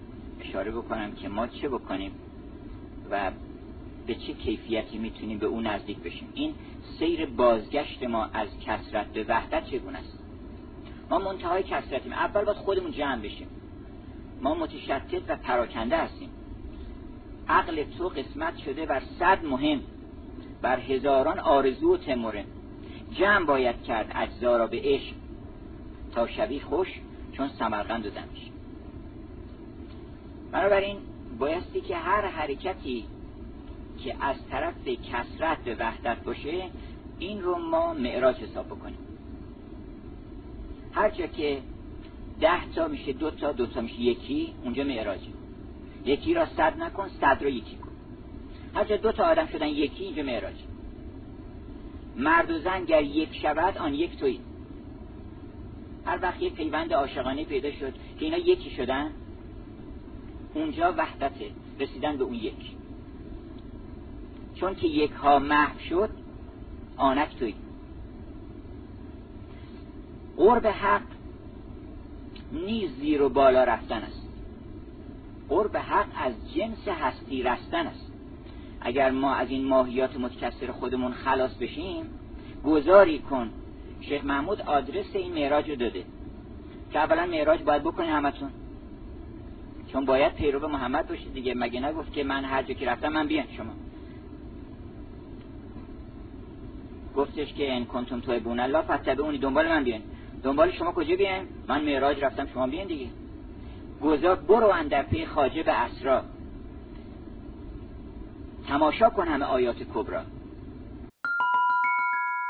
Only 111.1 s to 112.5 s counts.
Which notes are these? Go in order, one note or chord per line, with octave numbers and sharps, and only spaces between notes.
F6
B5
B5
F6
C#7
F6
G#6
C#7